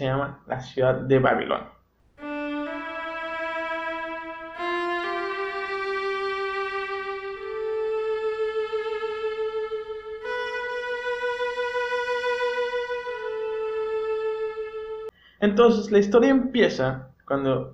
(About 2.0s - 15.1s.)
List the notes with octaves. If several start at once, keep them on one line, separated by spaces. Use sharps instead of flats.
D4
E4
F4
G4
A4
B4
B4
A4